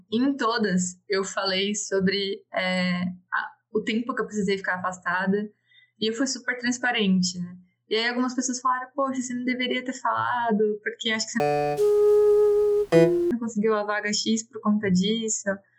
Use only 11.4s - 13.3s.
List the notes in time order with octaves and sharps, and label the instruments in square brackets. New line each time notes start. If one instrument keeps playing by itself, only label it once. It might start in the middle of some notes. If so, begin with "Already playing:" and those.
Already playing: [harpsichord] D3
[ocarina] G#4
[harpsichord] E3 [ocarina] F4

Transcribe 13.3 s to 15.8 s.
não conseguiu a vaga X por conta disso.